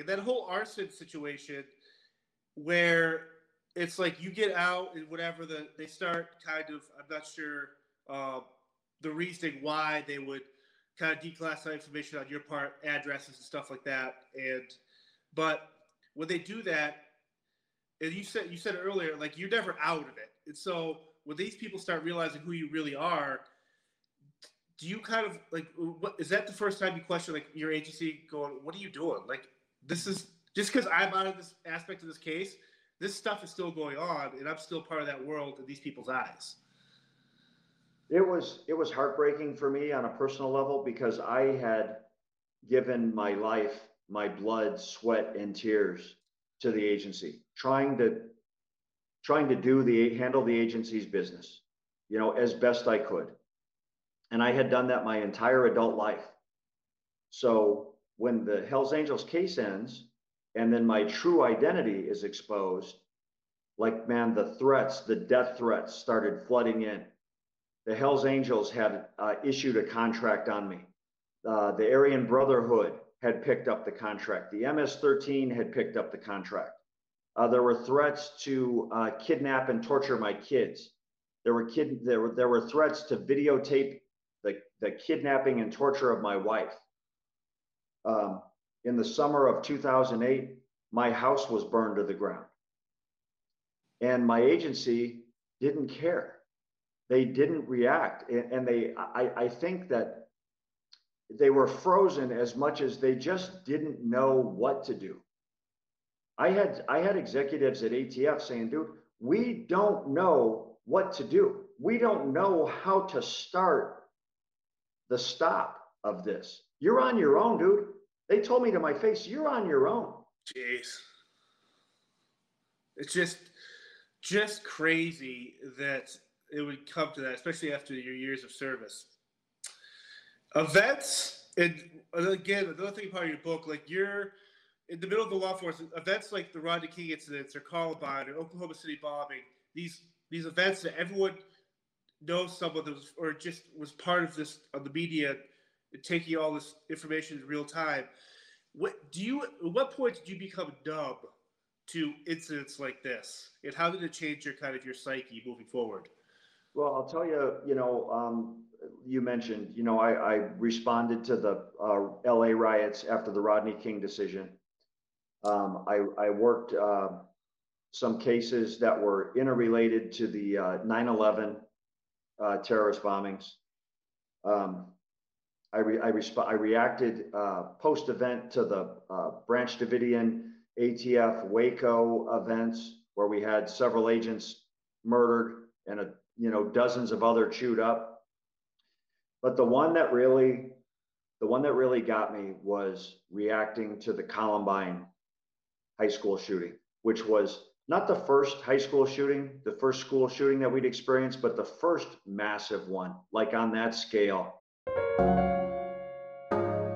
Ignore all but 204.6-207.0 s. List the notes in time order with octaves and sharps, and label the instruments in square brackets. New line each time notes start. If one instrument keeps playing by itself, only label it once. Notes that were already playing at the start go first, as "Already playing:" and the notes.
[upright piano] C5
A#4 C#5
[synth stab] C#2 C#3 F#3 C#4 F4 [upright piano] F5
[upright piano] F#5
C#5 F5
[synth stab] G#2 F3 G#3 D#4 [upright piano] C#5 F5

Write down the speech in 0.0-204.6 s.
And that whole arson situation where it's like you get out and whatever the they start kind of I'm not sure uh, the reasoning why they would kind of declassify information on your part, addresses and stuff like that. And but when they do that, and you said you said earlier, like you're never out of it. And so when these people start realizing who you really are, do you kind of like what is that the first time you question like your agency going, what are you doing? Like this is just because I'm out of this aspect of this case, this stuff is still going on, and I'm still part of that world in these people's eyes it was it was heartbreaking for me on a personal level because I had given my life, my blood, sweat, and tears to the agency, trying to trying to do the handle the agency's business, you know, as best I could. And I had done that my entire adult life. So when the Hells Angels case ends and then my true identity is exposed, like man, the threats, the death threats started flooding in the Hells Angels had uh, issued a contract on me. Uh, the Aryan Brotherhood had picked up the contract. The MS 13 had picked up the contract. Uh, there were threats to uh, kidnap and torture my kids. There were kid there were there were threats to videotape the, the kidnapping and torture of my wife. Um, in the summer of 2008, my house was burned to the ground. And my agency didn't care. They didn't react. And they, I, I think that they were frozen as much as they just didn't know what to do. I had, I had executives at ATF saying, dude, we don't know what to do. We don't know how to start the stop of this. You're on your own, dude. They told me to my face, you're on your own. Jeez. It's just just crazy that it would come to that, especially after your years of service. Events, and again, another thing of your book, like you're in the middle of the law enforcement, events like the Rodney King incidents or Columbine or Oklahoma City bombing, these these events that everyone knows someone that was, or just was part of this of the media taking all this information in real time. What do you? At what point did you become numb to incidents like this, and how did it change your kind of your psyche moving forward? Well, I'll tell you. You know, um, you mentioned. You know, I, I responded to the uh, L.A. riots after the Rodney King decision. Um, I, I worked uh, some cases that were interrelated to the uh, 9/11 uh, terrorist bombings. Um, I, re- I, resp- I reacted uh, post event to the uh, Branch Davidian ATF Waco events where we had several agents murdered and a, you know dozens of other chewed up. But the one that really, the one that really got me was reacting to the Columbine high school shooting, which was not the first high school shooting, the first school shooting that we'd experienced, but the first massive one, like on that scale.